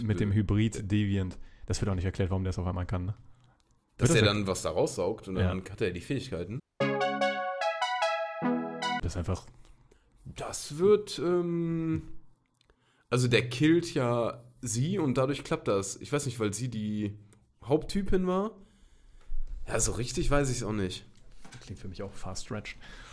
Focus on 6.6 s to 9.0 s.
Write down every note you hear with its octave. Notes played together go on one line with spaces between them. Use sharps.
C#3 G#3 C#4 G#4 C#5
C#5 F#5
C#5 F#5
E5 G#5
F#5 B5
E5 G#5
E3 G#3 B3
F#5 B5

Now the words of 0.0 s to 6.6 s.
mit dem Hybrid Deviant, das wird auch nicht erklärt, warum der es auf einmal kann. Ne? Dass Wird er das dann was da raussaugt und Ja. dann hat er die Fähigkeiten.